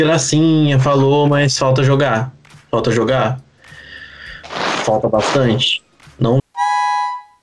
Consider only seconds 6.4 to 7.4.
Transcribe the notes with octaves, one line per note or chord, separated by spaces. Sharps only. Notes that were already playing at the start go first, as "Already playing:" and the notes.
G#5 B5